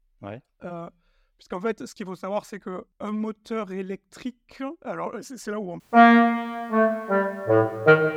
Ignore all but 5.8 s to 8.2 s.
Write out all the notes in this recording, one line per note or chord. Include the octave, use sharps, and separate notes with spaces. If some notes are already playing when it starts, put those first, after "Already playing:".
A#3
A3
G3
A2
D#3